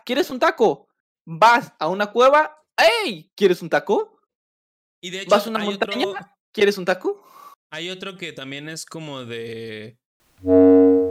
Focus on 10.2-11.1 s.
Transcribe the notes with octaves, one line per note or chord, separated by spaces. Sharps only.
F#2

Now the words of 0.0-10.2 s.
¿Quieres un taco? Vas a una cueva, ¡ey! ¿Quieres un taco? Y de hecho ¿Vas a una hay montaña? otro, ¿Quieres un taco? hay otro que también es como de